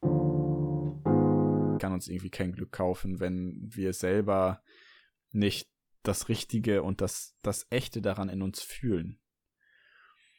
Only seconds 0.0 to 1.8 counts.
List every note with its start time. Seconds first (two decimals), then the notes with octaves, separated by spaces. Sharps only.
0.03 D#2 D3 F3
1.05 G#2 D#3 G#3 B3 F4